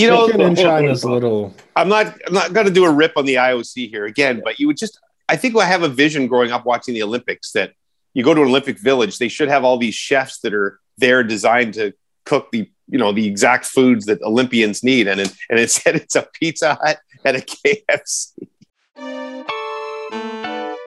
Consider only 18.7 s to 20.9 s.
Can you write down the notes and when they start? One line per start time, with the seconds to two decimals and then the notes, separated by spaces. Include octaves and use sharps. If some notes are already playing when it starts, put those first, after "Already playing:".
18.98 C4 D#4 D5
19.49 A4 D5 A5 C6 C#6 E6
20.12 A3 A#3
20.44 D#4 A4 B4 D5 F#5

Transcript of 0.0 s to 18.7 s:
You know- chicken in China is a little. I'm not I'm not going to do a rip on the IOC here again, but you would just I think I have a vision growing up watching the Olympics that you go to an Olympic village, they should have all these chefs that are there designed to cook the you know the exact foods that Olympians need, and and instead it's a Pizza Hut and a KFC.